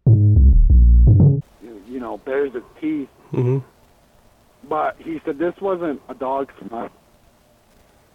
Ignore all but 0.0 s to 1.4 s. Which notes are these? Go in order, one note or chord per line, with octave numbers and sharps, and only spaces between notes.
G#2
C2
D1
A#1
G2
C#3